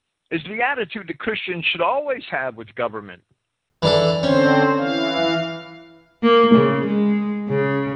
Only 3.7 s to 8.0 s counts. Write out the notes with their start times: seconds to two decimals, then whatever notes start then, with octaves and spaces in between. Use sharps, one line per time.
3.82 E3 D4 A4
4.23 D3 C4 C#4 C5
4.77 E3 F5
6.23 A#3
6.55 C#3
6.86 G#3
7.49 C#3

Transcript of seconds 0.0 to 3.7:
is the attitude that Christians should always have with government,